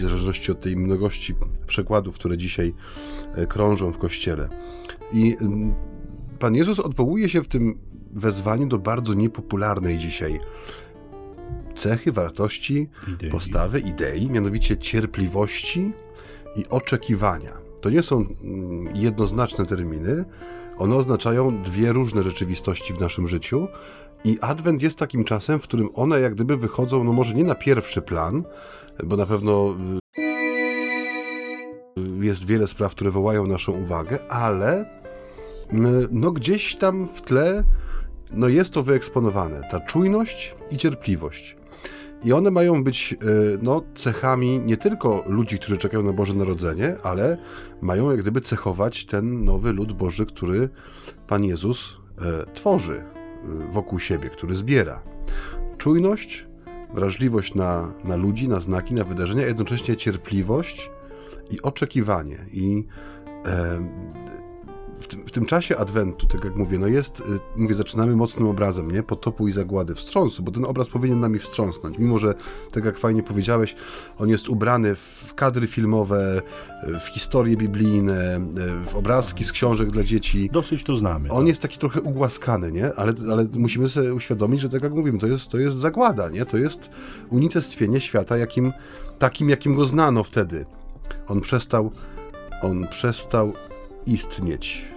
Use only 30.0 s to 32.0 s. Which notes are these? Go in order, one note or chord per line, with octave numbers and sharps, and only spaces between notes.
B3 D#4 B6 D7